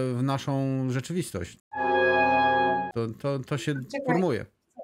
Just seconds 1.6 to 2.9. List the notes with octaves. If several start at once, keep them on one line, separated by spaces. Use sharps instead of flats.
F#2 C3 G#5